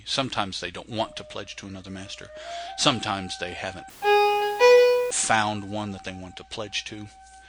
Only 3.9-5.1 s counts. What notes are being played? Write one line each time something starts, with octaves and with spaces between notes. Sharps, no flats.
G#4
B4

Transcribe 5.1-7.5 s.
found one that they want to pledge to.